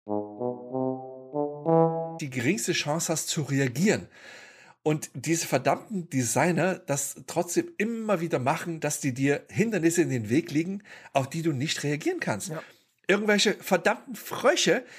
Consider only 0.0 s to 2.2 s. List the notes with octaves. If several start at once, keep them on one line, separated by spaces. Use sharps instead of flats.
G#2
B2
C3
D3
E3